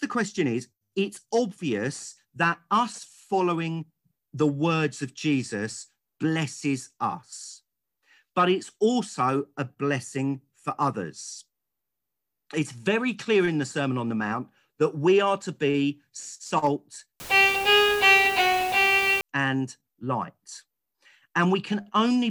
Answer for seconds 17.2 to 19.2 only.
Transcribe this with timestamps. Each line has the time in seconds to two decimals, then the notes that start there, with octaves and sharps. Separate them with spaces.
17.30 G4
17.66 G#4
18.01 G4
18.37 F#4
18.72 G4